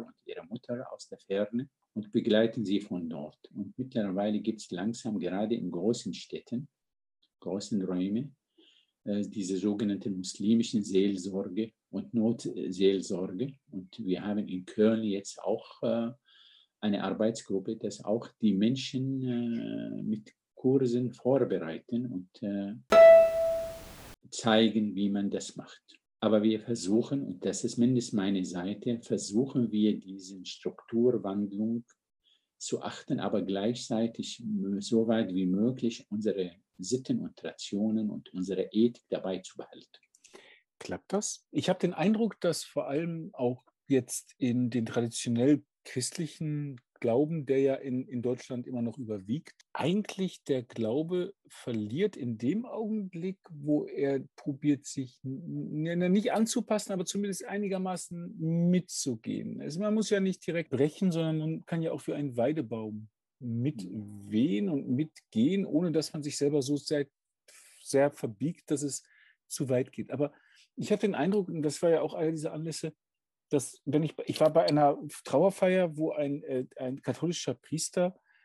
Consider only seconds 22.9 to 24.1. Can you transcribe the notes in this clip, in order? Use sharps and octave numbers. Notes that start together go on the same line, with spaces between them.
E5